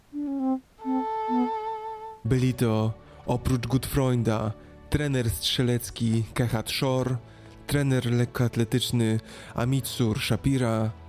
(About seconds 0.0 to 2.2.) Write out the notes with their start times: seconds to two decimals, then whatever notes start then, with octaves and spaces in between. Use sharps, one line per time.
0.13 D4
0.27 C#4
0.40 C4
0.84 C4 A4
1.29 B3